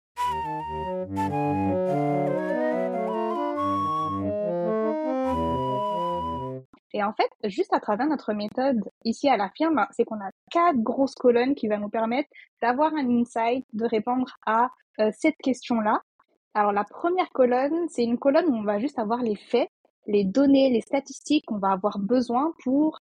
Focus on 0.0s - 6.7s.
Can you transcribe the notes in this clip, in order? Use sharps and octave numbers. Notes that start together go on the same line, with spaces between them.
D#2 B5
A#5
D#3
A5
D#2 A#5
F#3
G2
A5
D3
G#5
G2
F#3
D3 F5
F#3
D#4 C5
C#5
B3 D5
D#5
F#3 E5
A3 F5
B5
F4 A#5
C6
D4 B5
G2 C#6
D#3
G2
G#3
F3
A3
D#4
C4
E2 B5
C3
G#3
F3
E2
C3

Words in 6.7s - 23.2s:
Et en fait, juste à travers notre méthode ici à la firme, c'est qu'on a quatre grosses colonnes qui vont nous permettre d'avoir un insight, de répondre à euh, cette question-là. Alors la première colonne, c'est une colonne où on va juste avoir les faits, les données, les statistiques qu'on va avoir besoin pour